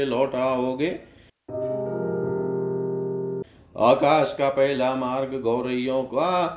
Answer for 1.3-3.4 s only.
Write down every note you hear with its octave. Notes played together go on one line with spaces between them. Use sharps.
C3 D#5
G#3
F3 A#4
C3
C3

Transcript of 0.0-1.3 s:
लौट आओगे।